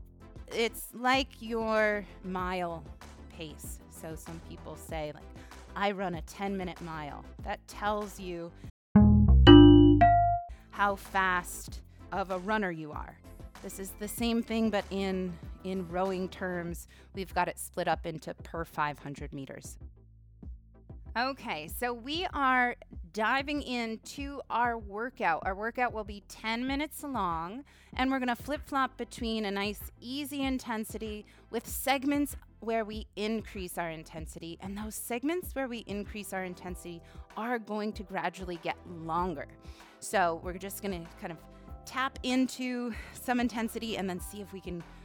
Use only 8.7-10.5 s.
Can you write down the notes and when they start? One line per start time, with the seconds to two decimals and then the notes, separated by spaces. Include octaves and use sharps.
8.96 D#1 G#3
9.28 C2
9.47 G#1 D4 F4 F#7
10.01 F5